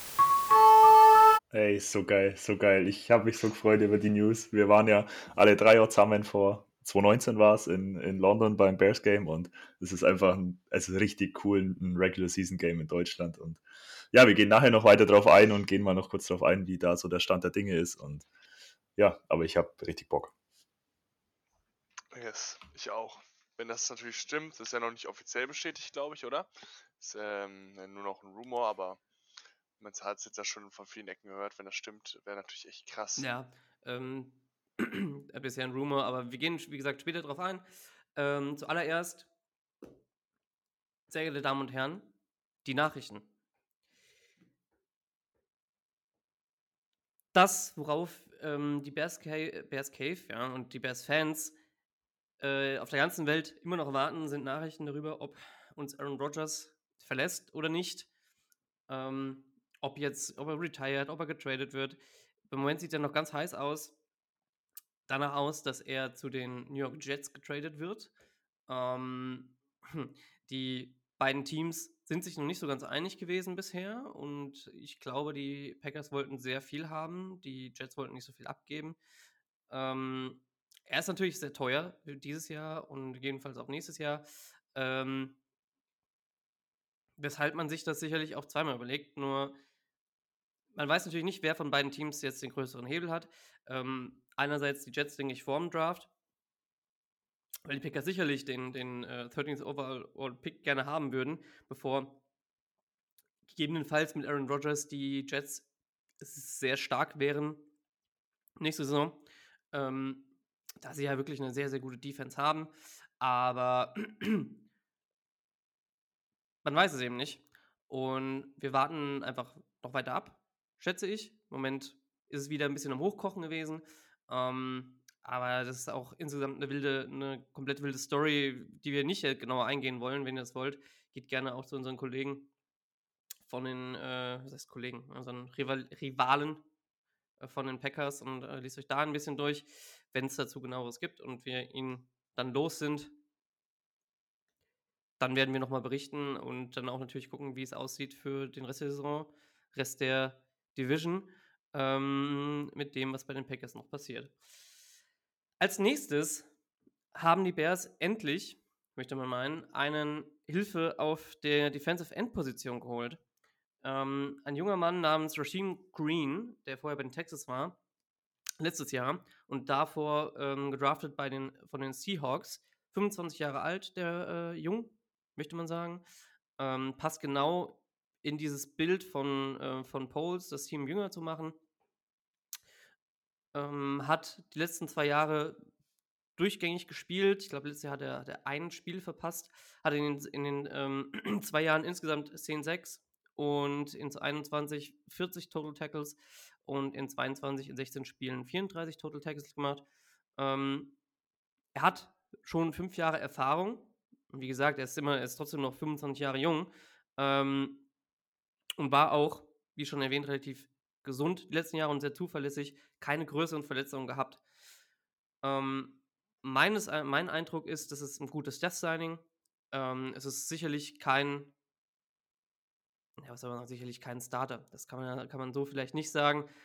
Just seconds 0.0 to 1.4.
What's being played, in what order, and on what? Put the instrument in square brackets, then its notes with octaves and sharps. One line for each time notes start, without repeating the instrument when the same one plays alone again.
[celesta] C#6
[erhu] A4 [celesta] C#6
[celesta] D6
E6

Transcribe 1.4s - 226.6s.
Ey, so geil, so geil. Ich habe mich so gefreut über die News. Wir waren ja alle drei Jahre zusammen vor 2019 war es in, in London beim Bears Game und es ist einfach ein, es ist richtig cool, ein Regular Season Game in Deutschland. Und ja, wir gehen nachher noch weiter drauf ein und gehen mal noch kurz drauf ein, wie da so der Stand der Dinge ist. Und ja, aber ich habe richtig Bock. Yes, ich auch. Wenn das natürlich stimmt, ist ja noch nicht offiziell bestätigt, glaube ich, oder? Ist ähm, nur noch ein Rumor, aber man hat es jetzt ja schon von vielen Ecken gehört. Wenn das stimmt, wäre natürlich echt krass. Ja, ähm, bisher ein Rumor, aber wir gehen, wie gesagt, später drauf ein. Ähm, zuallererst, sehr geehrte Damen und Herren, die Nachrichten. Das, worauf ähm, die Bears Cave, Bears Cave ja, und die Bears-Fans äh, auf der ganzen Welt immer noch warten, sind Nachrichten darüber, ob uns Aaron Rodgers verlässt oder nicht. Ähm, ob jetzt, ob er retired, ob er getradet wird. Im Moment sieht er noch ganz heiß aus. Danach aus, dass er zu den New York Jets getradet wird. Ähm, die beiden Teams sind sich noch nicht so ganz einig gewesen bisher und ich glaube, die Packers wollten sehr viel haben, die Jets wollten nicht so viel abgeben. Ähm, er ist natürlich sehr teuer dieses Jahr und jedenfalls auch nächstes Jahr. Ähm, weshalb man sich das sicherlich auch zweimal überlegt. Nur man weiß natürlich nicht, wer von beiden Teams jetzt den größeren Hebel hat. Ähm, einerseits die Jets, denke ich, vorm Draft, weil die Picker sicherlich den, den äh, 13th Overall Pick gerne haben würden, bevor gegebenenfalls mit Aaron Rodgers die Jets sehr stark wären nächste Saison. Ähm, da sie ja wirklich eine sehr, sehr gute Defense haben. Aber man weiß es eben nicht. Und wir warten einfach noch weiter ab schätze ich. Im Moment ist es wieder ein bisschen am Hochkochen gewesen. Ähm, aber das ist auch insgesamt eine wilde, eine komplett wilde Story, die wir nicht genauer eingehen wollen. Wenn ihr das wollt, geht gerne auch zu unseren Kollegen von den, äh, was heißt Kollegen, unseren Rival Rivalen äh, von den Packers und äh, liest euch da ein bisschen durch, wenn es dazu genaueres gibt und wir ihn dann los sind. Dann werden wir nochmal berichten und dann auch natürlich gucken, wie es aussieht für den Rest der Saison, Rest der Division ähm, mit dem, was bei den Packers noch passiert. Als nächstes haben die Bears endlich, möchte man meinen, einen Hilfe auf der Defensive End Position geholt. Ähm, ein junger Mann namens Rasheem Green, der vorher bei den Texas war, letztes Jahr und davor ähm, gedraftet bei den, von den Seahawks. 25 Jahre alt, der äh, Jung, möchte man sagen. Ähm, passt genau in dieses Bild von, äh, von Poles, das Team jünger zu machen. Ähm, hat die letzten zwei Jahre durchgängig gespielt. Ich glaube, letztes Jahr hat er, hat er ein Spiel verpasst. Hat in den, in den ähm, zwei Jahren insgesamt 10-6 und in 21 40 Total Tackles und in 22 in 16 Spielen 34 Total Tackles gemacht. Ähm, er hat schon fünf Jahre Erfahrung. Wie gesagt, er ist immer, er ist trotzdem noch 25 Jahre jung. Ähm, und war auch, wie schon erwähnt, relativ gesund die letzten Jahre und sehr zuverlässig. Keine größeren Verletzungen gehabt. Ähm, meines, äh, mein Eindruck ist, das ist ein gutes Death-Signing. Ähm, es ist sicherlich kein, ja, was soll man sagen, sicherlich kein Starter. Das kann man, kann man so vielleicht nicht sagen.